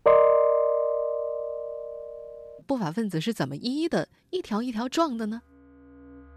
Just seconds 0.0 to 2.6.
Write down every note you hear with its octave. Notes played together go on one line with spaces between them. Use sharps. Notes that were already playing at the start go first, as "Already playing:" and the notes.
A#4 D5 D#5 C6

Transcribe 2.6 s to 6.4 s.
不法分子是怎么一一的一条一条撞的呢？